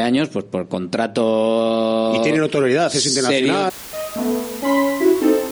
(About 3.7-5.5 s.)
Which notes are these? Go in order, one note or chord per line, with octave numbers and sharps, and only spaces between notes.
D#5
A3 B3
C#4 B5 C6 B6
E4 F#4
C4 D#4 A4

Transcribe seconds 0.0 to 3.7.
años, pues por contrato. Y tiene notoriedad, es serio, internacional.